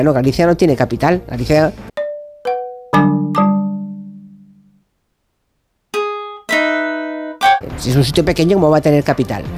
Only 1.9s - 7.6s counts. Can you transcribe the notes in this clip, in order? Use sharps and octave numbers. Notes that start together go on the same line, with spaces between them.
D5
B4 F#5
D3 F#3 G3 D4 G#5 D6
G3 A5 D6
G#4
D#4 B4 E5
C#5 F#5 G5 D6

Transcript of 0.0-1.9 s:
No, Galicia no tiene capital. Galicia,